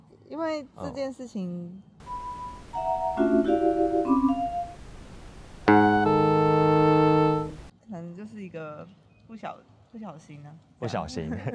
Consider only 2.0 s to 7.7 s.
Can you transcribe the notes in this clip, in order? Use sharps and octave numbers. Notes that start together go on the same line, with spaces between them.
B5
E5 F#5 A#5
A3 C#4 D4 F4 F#4 E5
E4 F#4 G4 D5 F5
C4 C#4 B5 D6
F5
G#2 F#5
D#3 A4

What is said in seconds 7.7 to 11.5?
可能就是一个不小不小心呢，不小心